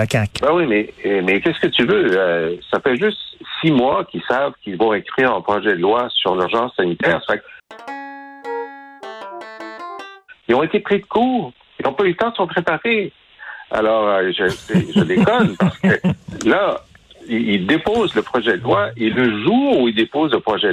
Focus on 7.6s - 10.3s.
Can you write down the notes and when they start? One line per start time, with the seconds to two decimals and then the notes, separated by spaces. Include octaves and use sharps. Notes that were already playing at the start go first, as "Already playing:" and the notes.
7.71 A3
7.79 A#3
7.88 C#4
8.44 C#4 A#4
9.02 A3 G4
9.21 G3
9.31 F4
9.41 A3
9.60 A3 E4
9.79 F4
9.89 G4
9.99 G4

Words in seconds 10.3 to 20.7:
qu'ils ont été pris de court. Ils n'ont pas eu le temps de se préparer. Alors, je, déconne parce que là, ils, ils déposent le projet de loi et le jour où ils déposent le projet